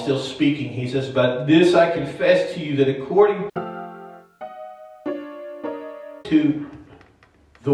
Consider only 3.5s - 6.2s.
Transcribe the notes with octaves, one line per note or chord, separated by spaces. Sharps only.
F3 A3 G4 F5 E6 F6
D#5 F#5
D4 F4 C#5 D5
D4 A#4 C#5 D#5